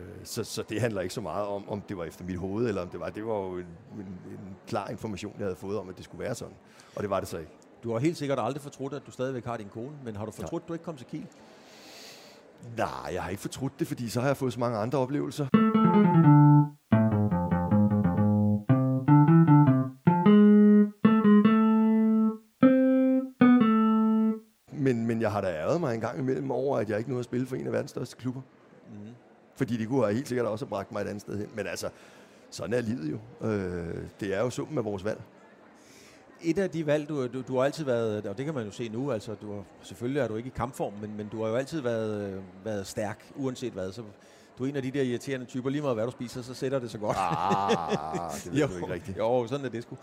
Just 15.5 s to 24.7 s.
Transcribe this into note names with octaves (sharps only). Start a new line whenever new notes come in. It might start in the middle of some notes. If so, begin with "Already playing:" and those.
A3
A3
F3
G#3
F3
E3
D3
A2
G#2
F2
F2
G#2
G#2
F2
G#2
C3
D3
E3
D3
C3
F3
G#3
A3
G#3
A3
C4
B3
A3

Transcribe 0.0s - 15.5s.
så, så det handler ikke så meget om, om det var efter mit hoved, eller om det var, det var jo en, en, en klar information, jeg havde fået om, at det skulle være sådan. Og det var det så ikke. Du har helt sikkert aldrig fortrudt, at du stadigvæk har din kone, men har du fortrudt, at du ikke kom til Kiel? Nej, jeg har ikke fortrudt det, fordi så har jeg fået så mange andre oplevelser.